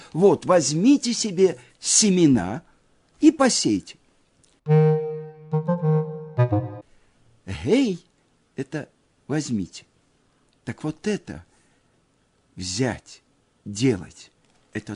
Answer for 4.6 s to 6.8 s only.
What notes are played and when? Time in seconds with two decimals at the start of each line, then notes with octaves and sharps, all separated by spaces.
4.69 D#3
5.53 D#3
5.68 F3
5.82 D#3
6.38 B2
6.52 G#2